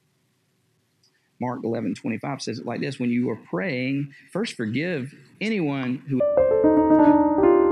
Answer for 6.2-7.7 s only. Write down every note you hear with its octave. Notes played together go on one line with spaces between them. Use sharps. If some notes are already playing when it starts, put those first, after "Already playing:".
Already playing: D5
C5
A4
D#4
D#4
D#4
D4
D#4
G4
F4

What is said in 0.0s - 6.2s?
Mark 11, 25 says it like this When you are praying, first forgive anyone who